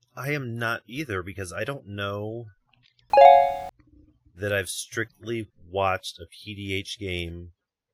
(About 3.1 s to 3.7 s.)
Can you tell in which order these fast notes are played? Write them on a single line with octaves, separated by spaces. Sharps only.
G#5 C#5 F5 F#5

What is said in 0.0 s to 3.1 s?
I am not either because I don't know